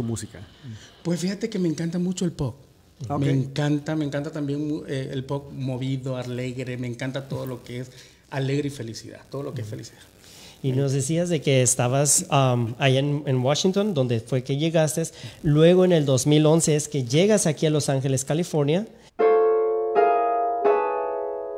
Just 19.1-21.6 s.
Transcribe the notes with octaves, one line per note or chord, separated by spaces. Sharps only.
F4 A4 C5 C#5
E4 G#4 A#4 F5
G#4 B4 C#5 E5 A5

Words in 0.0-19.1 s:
música? Pues fíjate que me encanta mucho el pop. Me encanta, me encanta también eh, el pop movido, alegre, me encanta todo lo que es alegre y felicidad, todo lo que es felicidad. Y nos decías de que estabas um, allá en, en Washington, donde fue que llegaste. Luego en el 2011 es que llegas aquí a Los Ángeles, California.